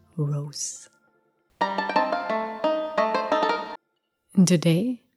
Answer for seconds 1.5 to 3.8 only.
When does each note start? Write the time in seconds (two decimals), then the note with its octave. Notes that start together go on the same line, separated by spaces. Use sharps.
1.61 G3 A#5
1.78 A5
1.89 G5
1.96 C4 D#4 A5
2.12 F5
2.30 A3
2.64 D#4
2.98 A3 D#5
3.14 C5
3.32 D#4 A4
3.43 A4
3.49 A#4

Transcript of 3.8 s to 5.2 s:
And today